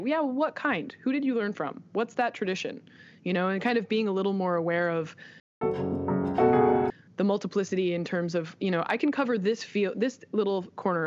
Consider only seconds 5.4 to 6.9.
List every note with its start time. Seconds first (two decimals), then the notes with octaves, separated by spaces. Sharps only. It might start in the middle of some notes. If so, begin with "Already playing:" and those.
5.61 F#1 F#4 A4
5.77 F#2 C#3
5.92 F#1
6.08 F#2 C#3
6.23 C#2
6.38 B2 A3 F#4 A4
6.53 C#2 G#4
6.68 B2 A3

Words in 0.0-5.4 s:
Yeah, what kind? Who did you learn from? What's that tradition? You know, and kind of being a little more aware of